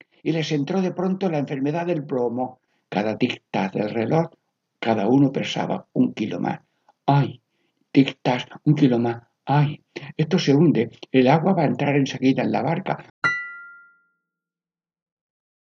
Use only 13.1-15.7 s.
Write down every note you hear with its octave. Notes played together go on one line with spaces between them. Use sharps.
F6 B6